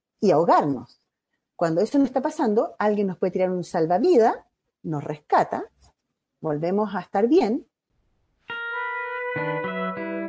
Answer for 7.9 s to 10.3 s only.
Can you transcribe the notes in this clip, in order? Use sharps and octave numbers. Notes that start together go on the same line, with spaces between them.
A#4
B4
D#3 D4
F#3 E5
G3 E4